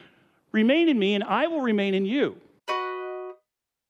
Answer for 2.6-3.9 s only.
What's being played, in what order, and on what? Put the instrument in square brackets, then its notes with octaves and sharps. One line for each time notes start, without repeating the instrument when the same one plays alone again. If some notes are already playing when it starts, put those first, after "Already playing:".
[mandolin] F#4 B4 D#5